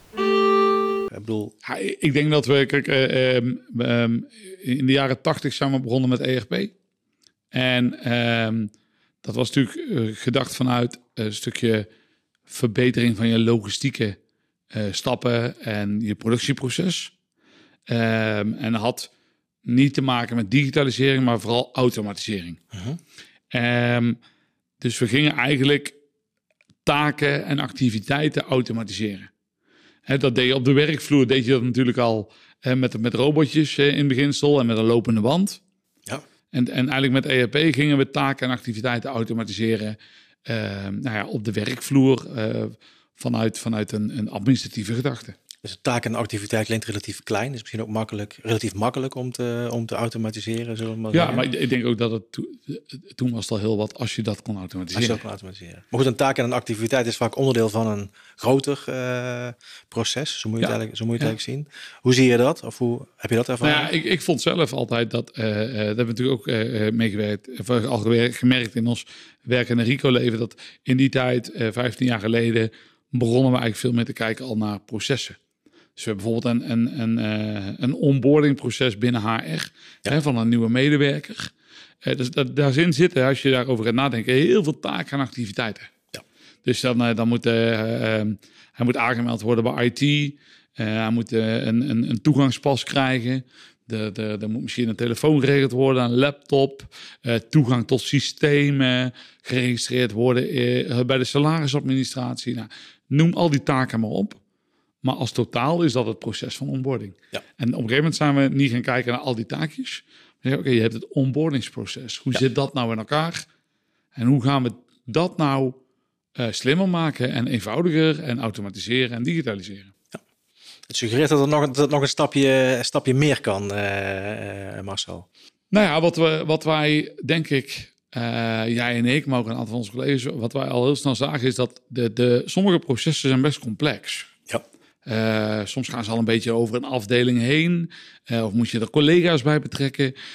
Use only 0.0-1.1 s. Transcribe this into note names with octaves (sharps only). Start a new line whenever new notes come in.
A3 G4